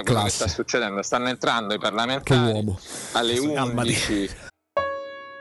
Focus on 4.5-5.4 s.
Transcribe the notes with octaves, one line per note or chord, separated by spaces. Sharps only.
C#5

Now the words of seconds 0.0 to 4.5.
Che quello che classe. sta succedendo? Stanno entrando i parlamentari alle 11